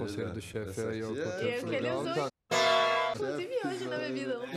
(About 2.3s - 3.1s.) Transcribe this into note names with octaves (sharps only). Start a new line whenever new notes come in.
B2 A#3 E5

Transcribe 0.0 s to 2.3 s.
conselho do chefe aí, ó. o é- E é o que ele legal, usou, cara.